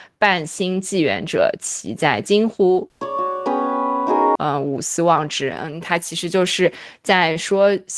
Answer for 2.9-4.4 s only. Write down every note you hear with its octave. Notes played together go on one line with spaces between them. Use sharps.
C#5 D5
F#4
B3 C#4 B4 G5
D#4 F#4 G#4 A#4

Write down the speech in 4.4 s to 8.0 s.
嗯，吾思望之。嗯，他其实就是在说